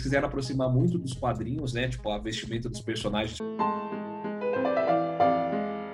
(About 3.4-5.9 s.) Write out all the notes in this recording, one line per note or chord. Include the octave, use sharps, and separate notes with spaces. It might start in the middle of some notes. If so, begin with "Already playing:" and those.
Already playing: A3
G#3 A5 C6
G#3
G#3
B4
F2 C5
D5
E5
E3 D5 F5
F2 D5 F5
G#3